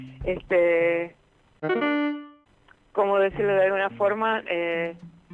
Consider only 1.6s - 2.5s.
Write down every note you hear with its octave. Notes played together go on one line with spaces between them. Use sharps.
D#3
F#4
A#3
D4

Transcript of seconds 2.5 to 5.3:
como decirlo de alguna forma, eh,